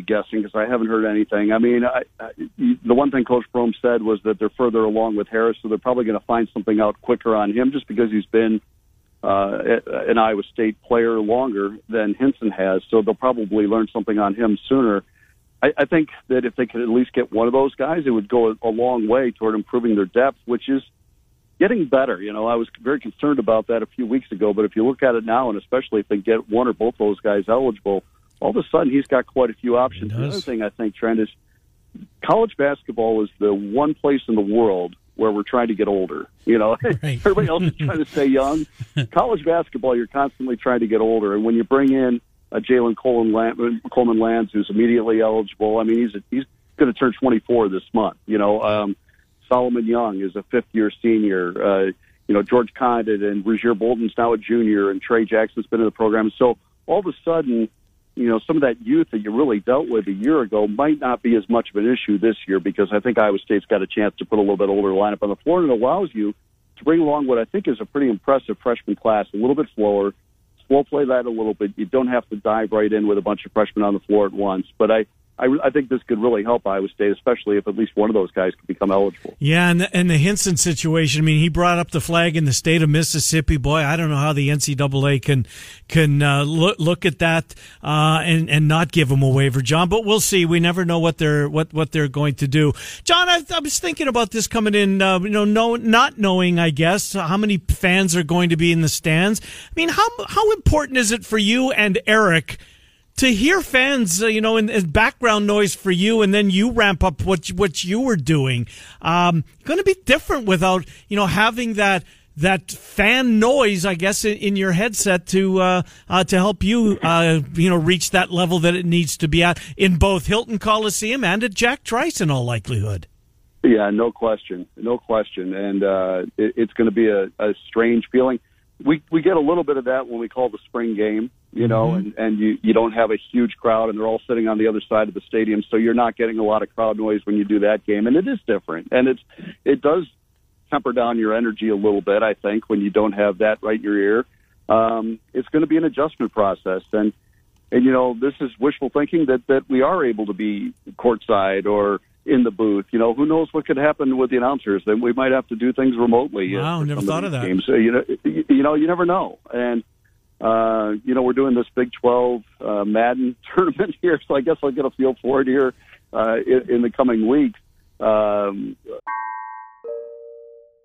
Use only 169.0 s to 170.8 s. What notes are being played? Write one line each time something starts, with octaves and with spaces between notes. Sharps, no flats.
A5 B5 C#6 G6 A#6 C7
A#4 D5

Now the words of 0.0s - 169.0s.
guessing because I haven't heard anything. I mean, I, I, the one thing Coach Prohm said was that they're further along with Harris, so they're probably going to find something out quicker on him just because he's been uh, an Iowa State player longer than Hinson has. So they'll probably learn something on him sooner. I, I think that if they could at least get one of those guys, it would go a, a long way toward improving their depth, which is getting better. You know, I was very concerned about that a few weeks ago, but if you look at it now, and especially if they get one or both those guys eligible all of a sudden he's got quite a few options. The other thing I think, Trent, is college basketball is the one place in the world where we're trying to get older. You know, right. everybody else is trying to stay young. college basketball, you're constantly trying to get older, and when you bring in a Jalen Coleman, Coleman Lands, who's immediately eligible, I mean, he's a, he's going to turn 24 this month. You know, um, Solomon Young is a fifth year senior. Uh, you know, George Condit and Rasir Bolton's now a junior, and Tre Jackson's been in the program. So all of a sudden, you know, some of that youth that you really dealt with a year ago might not be as much of an issue this year because I think Iowa State's got a chance to put a little bit older lineup on the floor and it allows you to bring along what I think is a pretty impressive freshman class, a little bit slower, slow play that a little bit. You don't have to dive right in with a bunch of freshmen on the floor at once. But I, I, I, think this could really help Iowa State, especially if at least one of those guys could become eligible. Yeah, and the, and the Hinson situation. I mean, he brought up the flag in the state of Mississippi. Boy, I don't know how the NCAA can can uh, look look at that uh, and and not give him a waiver, John. But we'll see. We never know what they're what what they're going to do. John, I, I was thinking about this coming in. Uh, you know, no, not knowing, I guess, how many fans are going to be in the stands. I mean, how how important is it for you and Eric? To hear fans, uh, you know, in, in, background noise for you, and then you ramp up what what you were doing. Um, going to be different without you know having that that fan noise, I guess, in, in your headset to uh, uh, to help you uh, you know reach that level that it needs to be at in both Hilton Coliseum and at Jack Trice, in all likelihood. Yeah, no question, no question, and uh, it, it's going to be a, a strange feeling we we get a little bit of that when we call the spring game, you know, mm-hmm. and and you you don't have a huge crowd and they're all sitting on the other side of the stadium, so you're not getting a lot of crowd noise when you do that game, and it is different, and it's it does temper down your energy a little bit, I think, when you don't have that right in your ear. Um, it's going to be an adjustment process, and and you know this is wishful thinking that that we are able to be courtside or in the booth. You know, who knows what could happen with the announcers? Then we might have to do things remotely. Wow, never thought of, of that. Games. So, you know, you know, you never know. And uh, you know, we're doing this Big 12 uh, Madden tournament here, so I guess I'll get a feel for it here uh, in, in the coming weeks um,